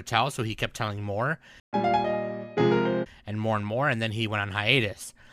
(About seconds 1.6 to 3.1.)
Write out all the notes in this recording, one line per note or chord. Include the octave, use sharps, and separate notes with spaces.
A#2 G3 G#5
F5
G#5
D#5
C3 F3 G#3 G#4
A#4
C5